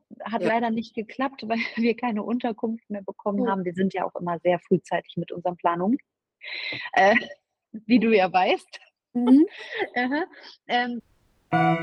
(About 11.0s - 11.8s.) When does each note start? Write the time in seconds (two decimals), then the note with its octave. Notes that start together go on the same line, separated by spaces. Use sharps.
11.53 E3 F#5